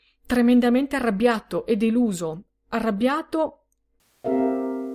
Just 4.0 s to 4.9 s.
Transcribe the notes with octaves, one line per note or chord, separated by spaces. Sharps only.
C4 G4 A#4 E5 F5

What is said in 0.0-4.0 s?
tremendamente arrabbiato e deluso, arrabbiato